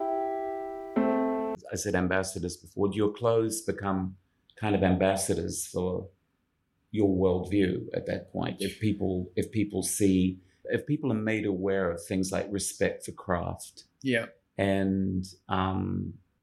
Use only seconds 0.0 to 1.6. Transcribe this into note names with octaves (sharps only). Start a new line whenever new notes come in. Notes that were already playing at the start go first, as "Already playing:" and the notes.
Already playing: E4 G4
A3 C4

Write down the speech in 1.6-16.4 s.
I said ambassadors before. Do your clothes become kind of ambassadors for your worldview at that point? If people if people see if people are made aware of things like respect for craft, yeah, and um,